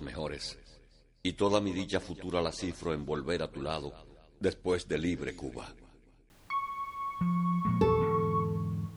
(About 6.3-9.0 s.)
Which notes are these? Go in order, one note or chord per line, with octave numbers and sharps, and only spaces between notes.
C#6
F3
A#2 F3 G#3
A#1 E2 A4
E2 G#2 D3